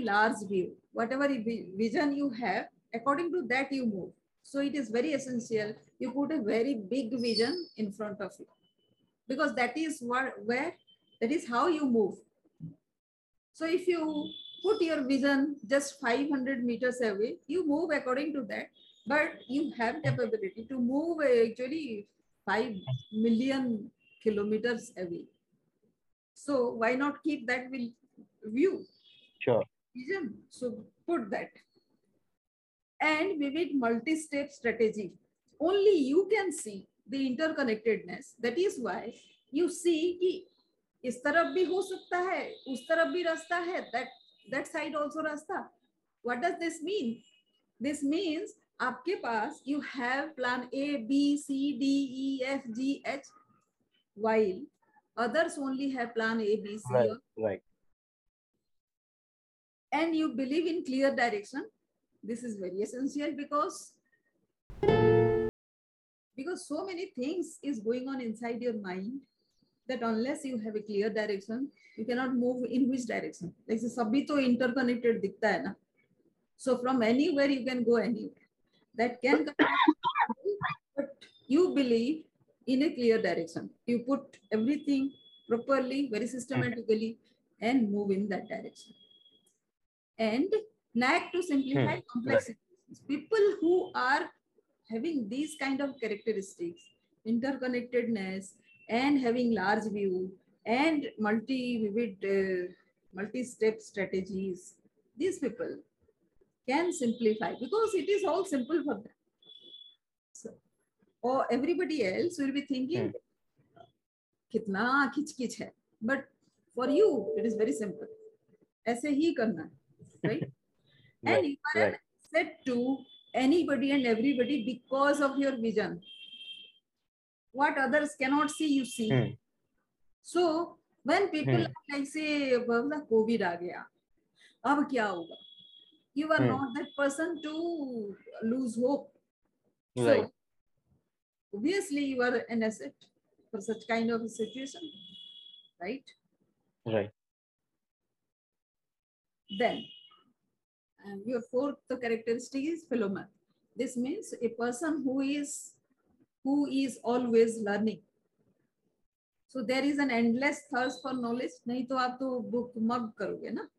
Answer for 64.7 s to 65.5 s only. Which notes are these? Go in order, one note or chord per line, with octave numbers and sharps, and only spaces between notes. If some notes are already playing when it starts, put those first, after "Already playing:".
G#4
A#2 A4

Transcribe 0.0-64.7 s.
large view. Whatever vi- vision you have, according to that you move. So it is very essential. You put a very big vision in front of you. Because that is what where that is how you move. So if you put your vision just 500 meters away, you move according to that but you have capability to move actually 5 million kilometers away. So why not keep that will view? Sure. vision. So put that. And we vivid multi-step strategy. Only you can see the interconnectedness. That is why you see इस तरफ़ भी हो सकता है उस तरफ़ भी रास्ता है दैट साइड आल्सो रास्ता। What does this mean this means आपके पास you have plan A B C D E F G H while others only है plan A B C right and you believe in clear direction this is very essential because